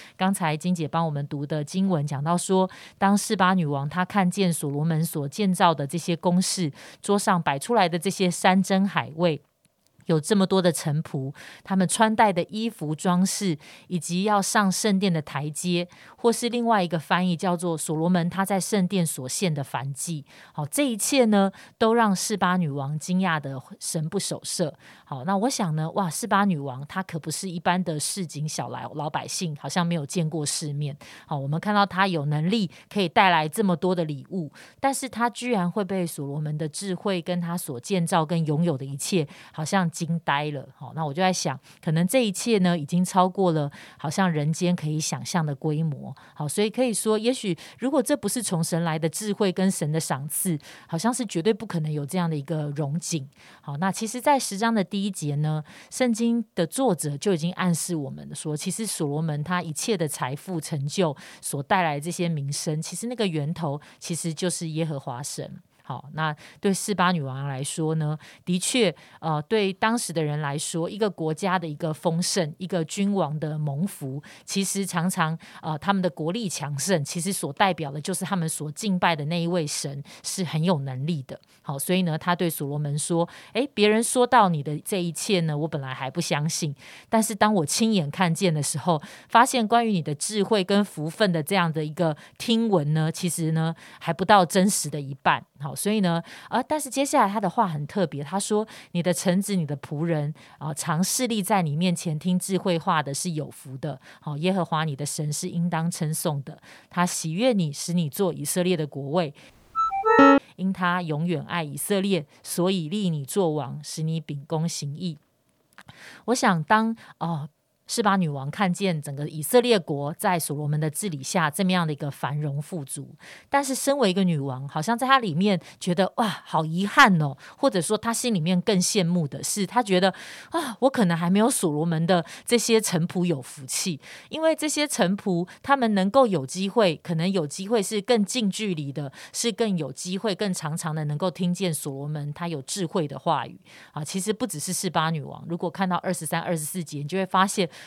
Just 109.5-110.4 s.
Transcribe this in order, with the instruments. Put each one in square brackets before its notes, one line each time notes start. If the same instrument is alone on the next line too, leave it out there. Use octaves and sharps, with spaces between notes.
[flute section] E6
G5
A4 A#4 E6
[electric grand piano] C#4